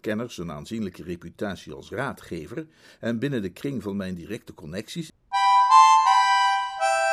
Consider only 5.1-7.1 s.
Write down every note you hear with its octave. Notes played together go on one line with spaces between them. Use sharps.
G5 B5
A5 C6
G5 B5
E5 G5